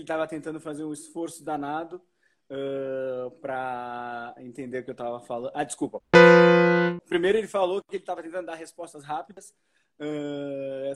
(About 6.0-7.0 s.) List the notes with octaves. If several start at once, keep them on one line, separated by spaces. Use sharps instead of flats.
F3 B4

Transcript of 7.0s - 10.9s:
Primeiro ele falou que ele estava tentando dar respostas rápidas. Uh,